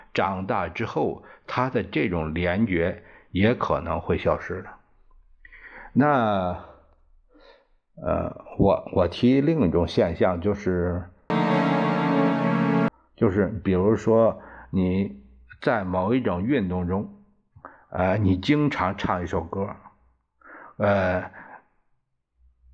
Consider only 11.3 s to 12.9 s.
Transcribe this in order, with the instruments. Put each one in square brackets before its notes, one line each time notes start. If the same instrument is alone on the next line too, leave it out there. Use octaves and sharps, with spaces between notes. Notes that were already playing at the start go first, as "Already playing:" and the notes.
Already playing: [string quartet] D3 F3 A#3 D#4 [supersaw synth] A3
[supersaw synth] C#4
[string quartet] C#3 F3 A#3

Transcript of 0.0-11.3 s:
长大之后，他的这种联觉也可能会消失了。那，呃，我我提另一种现象，就是